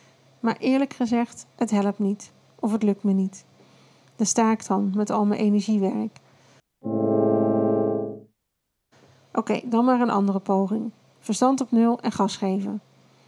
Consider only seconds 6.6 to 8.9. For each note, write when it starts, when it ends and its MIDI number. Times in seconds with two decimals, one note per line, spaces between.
6.85 8.22 45
6.85 8.22 49
6.85 8.22 56
6.85 8.22 57
6.85 8.22 60
6.85 8.22 67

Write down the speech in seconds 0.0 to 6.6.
Maar eerlijk gezegd, het helpt niet, of het lukt me niet. Daar sta ik dan met al mijn energiewerk.